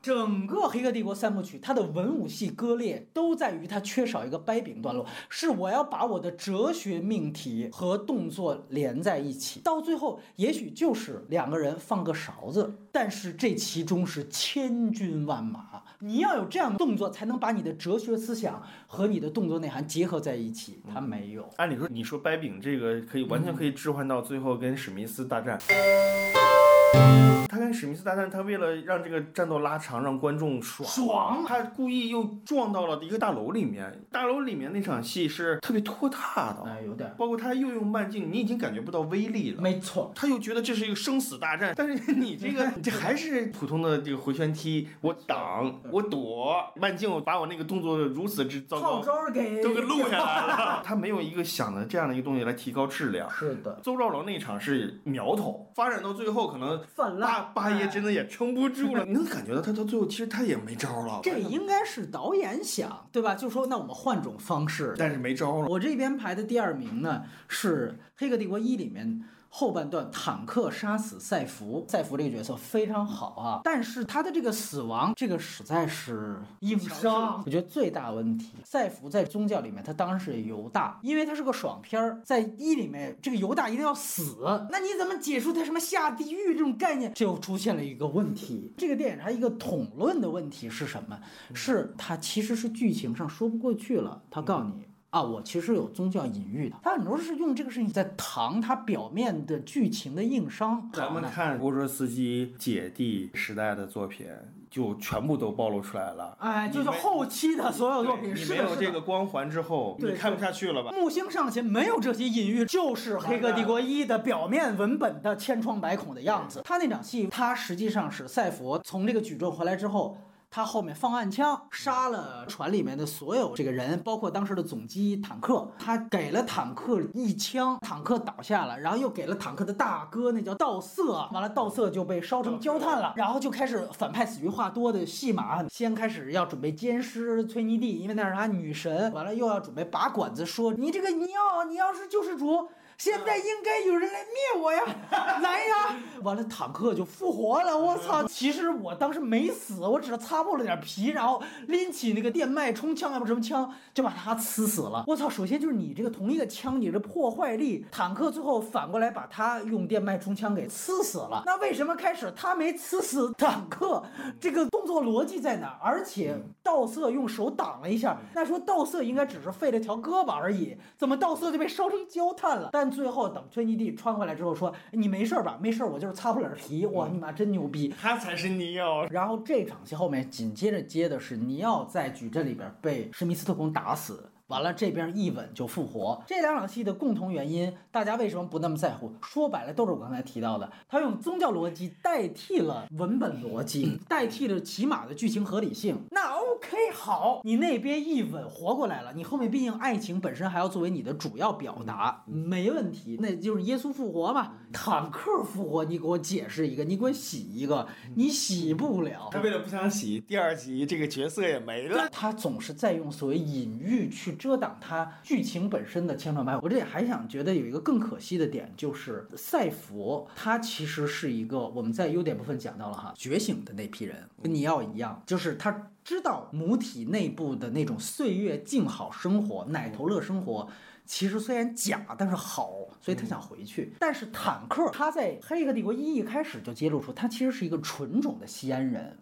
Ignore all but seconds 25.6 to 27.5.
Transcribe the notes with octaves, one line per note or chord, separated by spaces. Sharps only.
G3 F#5 C7
A4 C5 D5
C3 A3